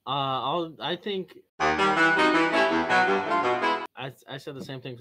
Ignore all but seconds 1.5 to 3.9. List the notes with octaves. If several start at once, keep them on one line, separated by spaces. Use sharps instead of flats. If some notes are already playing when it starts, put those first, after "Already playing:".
D#2
D#3 G3
E3
G3 C4 D#4 F#4
E3
A3 C#4 E4 G4
E2
B2 F#3
G2
E3 A3 D4 F4
B2
G#3 B3 E4